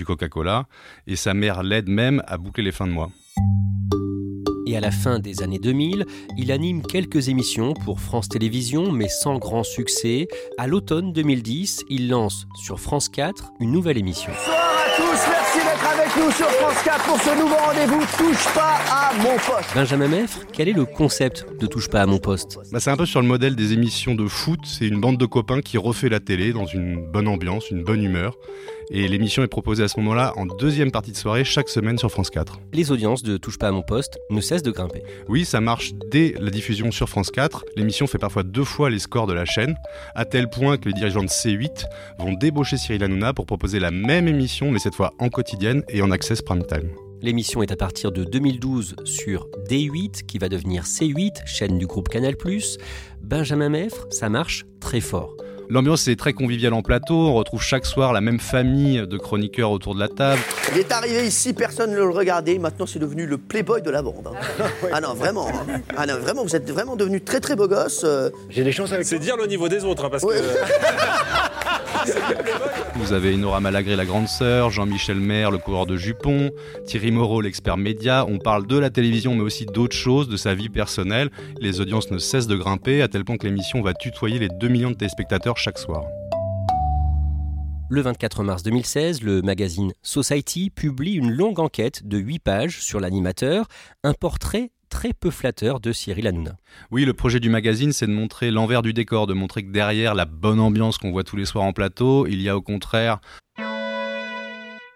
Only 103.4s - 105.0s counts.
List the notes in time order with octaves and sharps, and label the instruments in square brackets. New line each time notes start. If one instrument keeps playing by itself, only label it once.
[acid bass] A3 [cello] B4 [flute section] C#5 B5